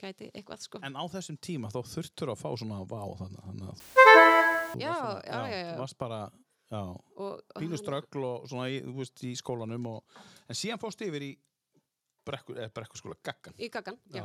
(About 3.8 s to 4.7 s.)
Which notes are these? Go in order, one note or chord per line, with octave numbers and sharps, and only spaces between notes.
C5
A4
E4